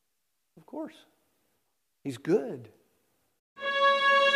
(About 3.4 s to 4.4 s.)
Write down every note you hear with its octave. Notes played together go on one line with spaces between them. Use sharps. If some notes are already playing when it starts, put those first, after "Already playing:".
C#5